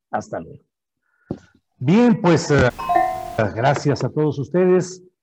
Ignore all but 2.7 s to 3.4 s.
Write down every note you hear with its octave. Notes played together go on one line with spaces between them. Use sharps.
A#5 C6
F5
F4 E5 F#5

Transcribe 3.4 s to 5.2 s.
gracias a todos ustedes.